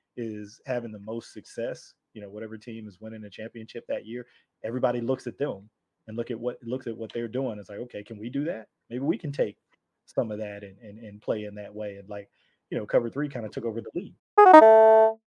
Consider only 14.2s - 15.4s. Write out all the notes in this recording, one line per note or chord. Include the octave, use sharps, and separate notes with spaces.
G#4
F#4
D#4
A3